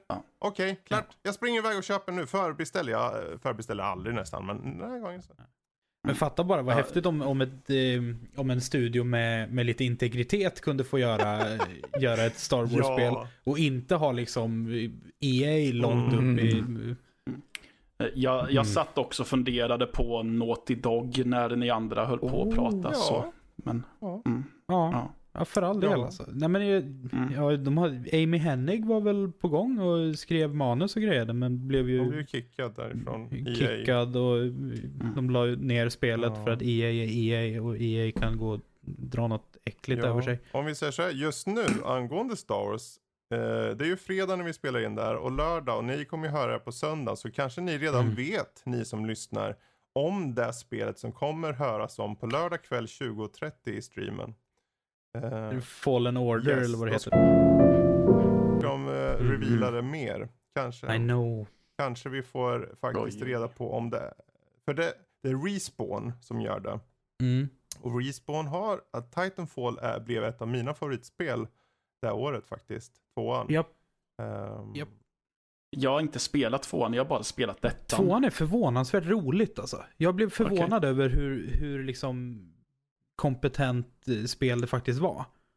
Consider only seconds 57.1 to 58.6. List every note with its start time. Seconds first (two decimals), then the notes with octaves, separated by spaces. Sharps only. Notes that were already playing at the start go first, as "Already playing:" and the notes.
57.12 F#2 C#3 F3 A3 E5
57.59 E2 C3 F3 D5
58.07 A2 E3 G3 A#3